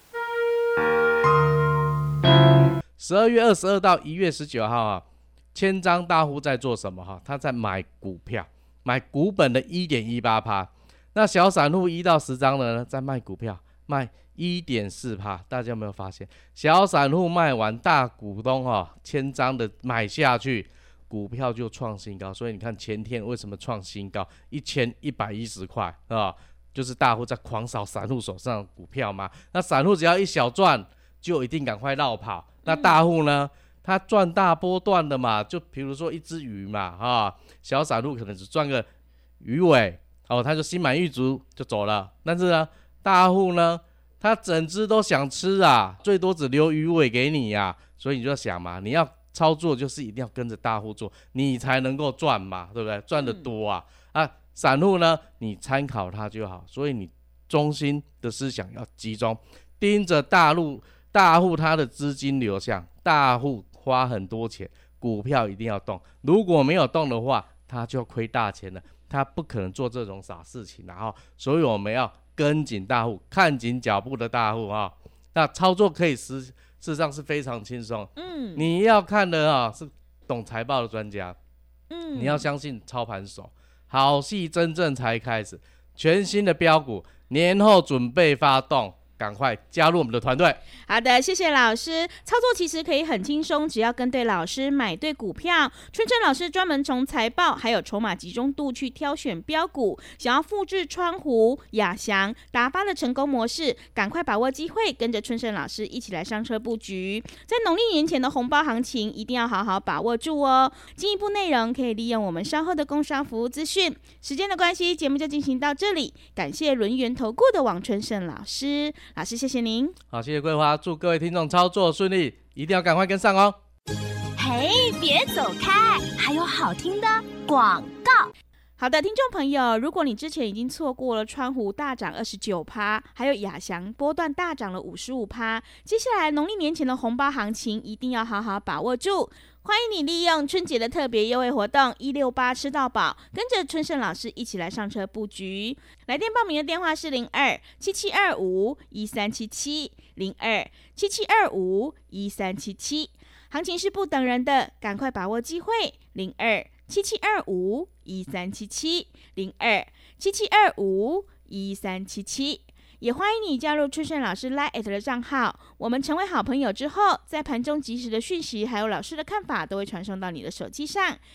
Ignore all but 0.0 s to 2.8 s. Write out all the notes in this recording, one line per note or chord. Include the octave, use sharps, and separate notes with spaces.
A#4
D#2
D2 C6 D#6
C#2 C#3 F3 F#3 E4 E5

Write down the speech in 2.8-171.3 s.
十二月二十二到一月十九号啊，千张大户在做什么哈？他在买股票，买股本的一点一八趴。那小散户一到十张的呢，在卖股票，卖一点四趴。大家有没有发现，小散户卖完，大股东哈千张的买下去，股票就创新高。所以你看前天为什么创新高？一千一百一十块啊！就是大户在狂扫散户手上股票嘛，那散户只要一小赚，就一定赶快绕跑。那大户呢，他赚大波段的嘛，就比如说一只鱼嘛，哈，小散户可能只赚个鱼尾哦，他就心满意足就走了。但是呢，大户呢，他整只都想吃啊，最多只留鱼尾给你呀、啊。所以你就想嘛，你要操作就是一定要跟着大户做，你才能够赚嘛，对不对？赚得多啊、嗯、啊！散户呢，你参考他就好。所以你中心的思想要集中，盯着大陆大户他的资金流向，大户花很多钱，股票一定要动。如果没有动的话，他就亏大钱了。他不可能做这种傻事情，然后，所以我们要跟紧大户，看紧脚步的大户啊。那操作可以实。事实上是非常轻松。嗯，你要看的啊是懂财报的专家。嗯，你要相信操盘手。好戏真正才开始，全新的标股年后准备发动。赶快加入我们的团队。好的，谢谢老师。操作其实可以很轻松，只要跟对老师，买对股票。春春老师专门从财报还有筹码集中度去挑选标股。想要复制川湖、亚翔、达发的成功模式，赶快把握机会，跟着春盛老师一起来上车布局。在农历年前的红包行情，一定要好好把握住哦。进一步内容可以利用我们稍后的工商服务资讯。时间的关系，节目就进行到这里。感谢轮源投顾的王春盛老师。老师，谢谢您。好，谢谢桂花，祝各位听众操作顺利，一定要赶快跟上哦。嘿，别走开，还有好听的广告。好的，听众朋友，如果你之前已经错过了川湖大涨二十九趴，还有亚翔波段大涨了五十五趴，接下来农历年前的红包行情一定要好好把握住。欢迎你利用春节的特别优惠活动一六八吃到饱，跟着春盛老师一起来上车布局。来电报名的电话是零二七七二五一三七七零二七七二五一三七七，行情是不等人的，赶快把握机会零二。七七二五一三七七零二七七二五一三七七，也欢迎你加入春盛老师 Line@ 的账号。我们成为好朋友之后，在盘中及时的讯息，还有老师的看法，都会传送到你的手机上。